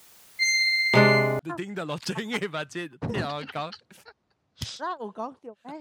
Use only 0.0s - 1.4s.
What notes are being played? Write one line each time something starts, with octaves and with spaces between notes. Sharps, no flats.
C7
C3 G#3 D4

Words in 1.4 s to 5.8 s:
顶到落井嘅把这听我讲。那我讲掉咩？